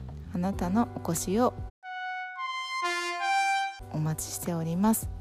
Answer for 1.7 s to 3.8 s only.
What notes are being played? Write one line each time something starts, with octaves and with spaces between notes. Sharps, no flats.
F#5
C6
F4
G5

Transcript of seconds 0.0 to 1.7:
あなたのお越しを